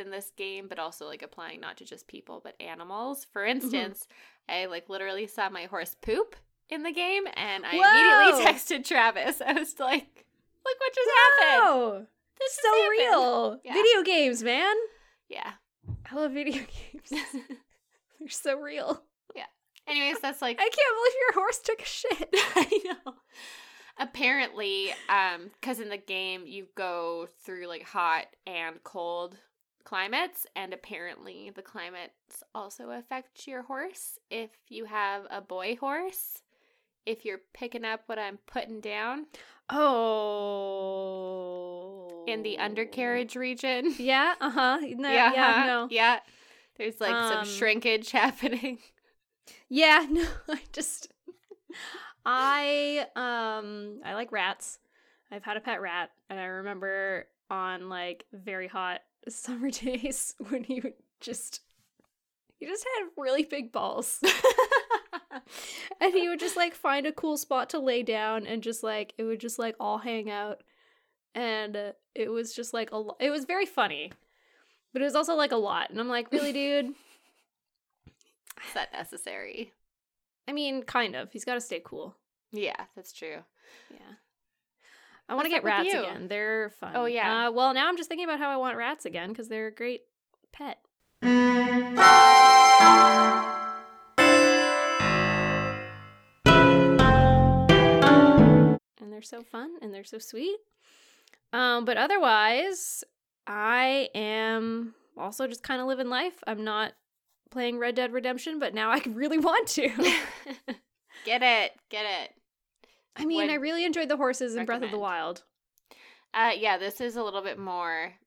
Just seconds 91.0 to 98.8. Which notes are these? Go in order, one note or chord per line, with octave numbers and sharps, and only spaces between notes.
B3
F#4 A4 G5 C6
A3 E4 D5
D4 E4 C5 F#5 E6 A6 C7 E7
G#1
C#3 F3 B4 E5
F1 C4
E3 G4
C#4 D4
D#3 A3 B3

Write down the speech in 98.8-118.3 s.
and they're so fun and they're so sweet. Um, but otherwise, I am also just kind of living life. I'm not playing Red Dead Redemption, but now I really want to. get it, get it. I mean, Would I really enjoyed the horses in Breath of the. Wild. Uh, yeah, this is a little bit more